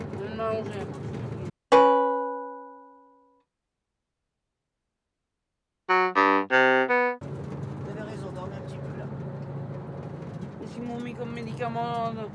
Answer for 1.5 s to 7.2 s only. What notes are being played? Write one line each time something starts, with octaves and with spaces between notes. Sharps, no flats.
C#4 B4
F#3
G2
C3
B3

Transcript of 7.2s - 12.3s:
Vous avez raison, dormez un petit peu là. Qu'est-ce m'ont mis comme médicament